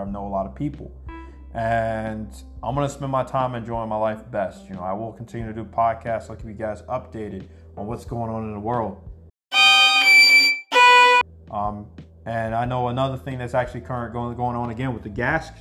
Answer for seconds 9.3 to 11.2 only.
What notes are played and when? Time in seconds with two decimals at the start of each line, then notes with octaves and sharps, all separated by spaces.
9.53 G5 D#6
10.03 D7
10.72 B4